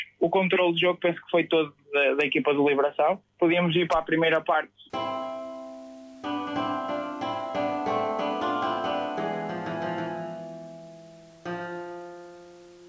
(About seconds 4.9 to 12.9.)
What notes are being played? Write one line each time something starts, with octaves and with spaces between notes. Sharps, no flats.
C4 E4
B3 D4
D4
C4 E4
D4 F4
C4 E4
B3 D4
A3 C4
B3 D4
D4 F4
C4 E4
B3 D4
E3 G#3
F3
E3
F3
E3
F3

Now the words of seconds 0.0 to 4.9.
o controle do jogo penso que foi todo da, da equipa de Liberação. Podíamos ir para a primeira parte